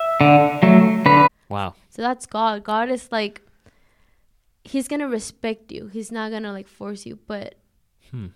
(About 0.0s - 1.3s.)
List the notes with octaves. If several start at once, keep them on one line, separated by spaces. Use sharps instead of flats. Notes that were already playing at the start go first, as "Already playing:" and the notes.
Already playing: E5
D3
F#3 A3
D3 B4